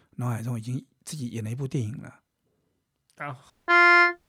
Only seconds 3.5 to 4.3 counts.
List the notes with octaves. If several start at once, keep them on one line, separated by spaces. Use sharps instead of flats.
F4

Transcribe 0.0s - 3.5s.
脑海中已经自己演了一部电影了。啊，